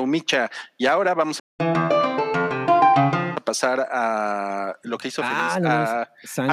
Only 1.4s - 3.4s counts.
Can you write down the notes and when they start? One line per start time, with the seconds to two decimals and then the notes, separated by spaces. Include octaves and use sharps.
1.60 E3
1.75 E2
1.90 D5
2.03 C4
2.18 A4
2.34 F2
2.51 C3
2.68 F4
2.82 G5
2.96 C#3
3.13 F3